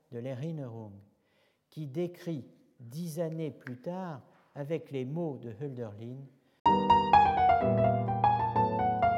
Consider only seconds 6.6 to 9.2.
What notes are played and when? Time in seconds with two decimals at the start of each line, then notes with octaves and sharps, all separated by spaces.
6.66 D#3 G3 B3 A#5
6.90 A#5
7.13 G#5
7.25 G5
7.37 F#5
7.49 F5
7.61 A#2 G3 B3 E5
7.78 E5
7.84 F5
8.08 G5
8.24 G#5
8.39 A5
8.55 A2 F#3 B3 A5
8.79 F#5
9.02 F5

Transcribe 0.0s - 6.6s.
de l'Erinnerung, qui décrit dix années plus tard, avec les mots de Hölderlin,